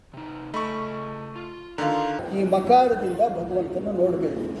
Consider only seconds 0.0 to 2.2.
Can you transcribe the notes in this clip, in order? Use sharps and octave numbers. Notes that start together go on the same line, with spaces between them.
C3 D#4
C#3 A3 D#5 B5 C#6
F4
D3 D#3 F4 A#5 C6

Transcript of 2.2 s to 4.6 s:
ಈ ಮಕಾರದಿಂದ ಭಗವಂತನ ನೋಡಬೇಕು.